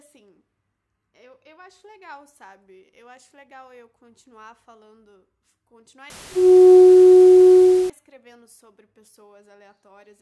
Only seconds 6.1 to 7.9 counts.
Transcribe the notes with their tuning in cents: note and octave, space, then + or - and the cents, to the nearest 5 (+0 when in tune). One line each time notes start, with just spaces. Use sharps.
F#4 -15